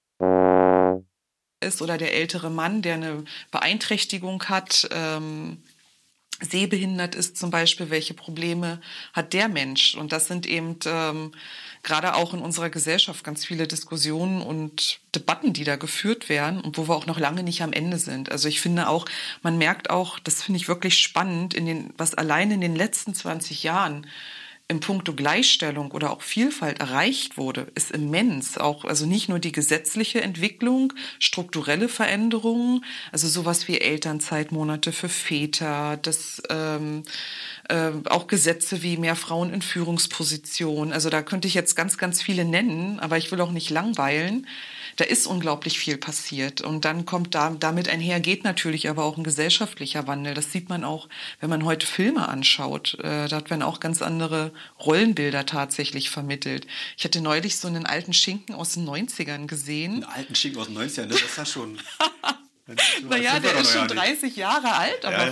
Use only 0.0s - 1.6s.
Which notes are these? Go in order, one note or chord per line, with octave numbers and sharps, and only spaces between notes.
F#2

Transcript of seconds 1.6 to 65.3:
ist oder der ältere Mann, der eine Beeinträchtigung hat. Ähm, sehbehindert ist zum Beispiel, welche Probleme hat der Mensch? Und das sind eben ähm, gerade auch in unserer Gesellschaft ganz viele Diskussionen und Debatten, die da geführt werden und wo wir auch noch lange nicht am Ende sind. Also ich finde auch, man merkt auch, das finde ich wirklich spannend, in den, was allein in den letzten 20 Jahren im Punkto Gleichstellung oder auch Vielfalt erreicht wurde, ist immens. Auch, also nicht nur die gesetzliche Entwicklung, strukturelle Veränderungen, also sowas wie Elternzeitmonate für Väter, das, ähm, äh, auch Gesetze wie mehr Frauen in Führungspositionen. Also da könnte ich jetzt ganz, ganz viele nennen, aber ich will auch nicht langweilen da ist unglaublich viel passiert. Und dann kommt da, damit einher geht natürlich aber auch ein gesellschaftlicher Wandel. Das sieht man auch, wenn man heute Filme anschaut. Äh, da werden auch ganz andere Rollenbilder tatsächlich vermittelt. Ich hatte neulich so einen alten Schinken aus den 90ern gesehen. Einen alten Schinken aus den 90ern, das ist ja schon... naja, der ist schon 30 Jahre alt, aber ja, ja.